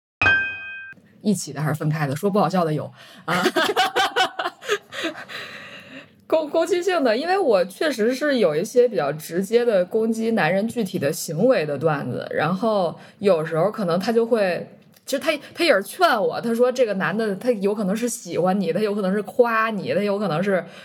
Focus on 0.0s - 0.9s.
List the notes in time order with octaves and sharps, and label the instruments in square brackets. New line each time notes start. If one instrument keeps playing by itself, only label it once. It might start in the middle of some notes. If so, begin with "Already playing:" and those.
[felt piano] G6 D#7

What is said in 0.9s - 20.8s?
一起的还是分开的？说不好笑的有啊，攻攻击性的，因为我确实是有一些比较直接的攻击男人具体的行为的段子，然后有时候可能他就会。其实他他也是劝我，他说这个男的他有可能是喜欢你，他有可能是夸你，他有可能是